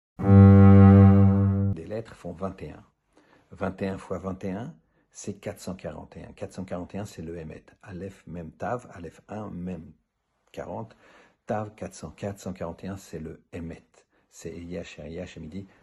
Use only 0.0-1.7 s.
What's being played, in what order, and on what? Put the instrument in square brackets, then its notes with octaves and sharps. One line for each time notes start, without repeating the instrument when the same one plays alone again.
[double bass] G2